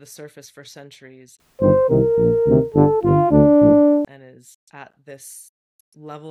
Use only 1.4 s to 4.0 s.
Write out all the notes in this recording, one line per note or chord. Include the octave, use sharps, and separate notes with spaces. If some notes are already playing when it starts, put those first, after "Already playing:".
G1 G2 D#3 C5
C2 C3 D#3 A#4
A#1 A#2
D2 C3 D#3
G1 G2 D3 A4
G1 G2 D3 F4
D2 D3 D4
A#1 A2